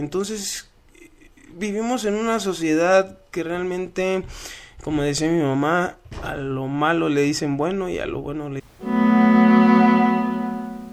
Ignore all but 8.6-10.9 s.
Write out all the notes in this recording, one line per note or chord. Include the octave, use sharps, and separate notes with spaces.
F#3 A3 B3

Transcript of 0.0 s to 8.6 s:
Entonces, vivimos en una sociedad que realmente, como decía mi mamá, a lo malo le dicen bueno y a lo bueno le